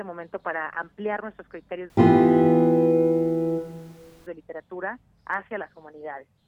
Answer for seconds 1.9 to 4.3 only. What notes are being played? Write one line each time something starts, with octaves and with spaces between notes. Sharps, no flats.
E3 B3 F4 G4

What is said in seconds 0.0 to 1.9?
momento para ampliar nuestros criterios